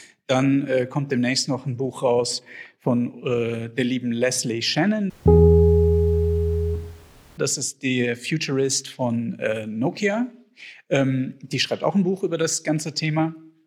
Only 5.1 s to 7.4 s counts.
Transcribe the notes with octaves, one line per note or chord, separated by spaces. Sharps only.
E2 G#4